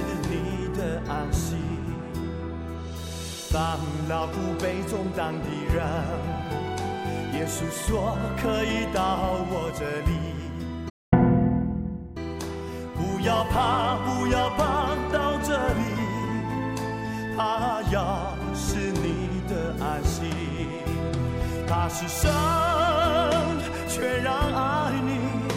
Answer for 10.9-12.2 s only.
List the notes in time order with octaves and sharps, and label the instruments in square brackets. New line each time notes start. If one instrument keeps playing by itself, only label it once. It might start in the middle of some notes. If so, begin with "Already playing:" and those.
[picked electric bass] E1 B1 F3 B3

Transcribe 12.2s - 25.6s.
不要怕，不要怕，到这里，他要是你的安心。他是神，全然爱你，